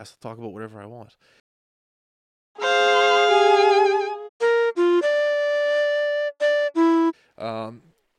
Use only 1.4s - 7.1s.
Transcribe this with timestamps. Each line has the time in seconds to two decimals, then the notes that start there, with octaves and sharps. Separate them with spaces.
2.62 G#4 C5 F5
3.30 G4 G#5
4.41 A#4
4.76 F4
5.02 D5
6.41 D5
6.75 E4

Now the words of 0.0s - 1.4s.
I'll talk about whatever I want.